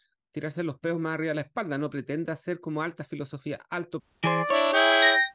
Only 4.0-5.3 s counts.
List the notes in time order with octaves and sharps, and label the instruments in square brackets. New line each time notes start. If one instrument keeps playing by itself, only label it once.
[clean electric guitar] E3 G#4 C5 [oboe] D5
[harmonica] D4 E4 [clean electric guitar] C#5
[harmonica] E4 G#4 [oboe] G5
[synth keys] A#6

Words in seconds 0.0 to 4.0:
tirarse los peos más arriba de la espalda, no pretende hacer como alta filosofía, alto